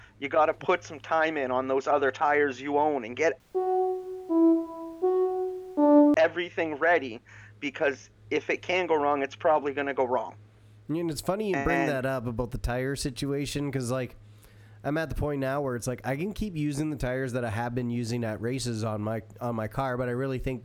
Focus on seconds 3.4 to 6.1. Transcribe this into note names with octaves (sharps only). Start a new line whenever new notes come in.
F#4
E4
F#4
D4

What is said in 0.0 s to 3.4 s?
You got to put some time in on those other tires you own and get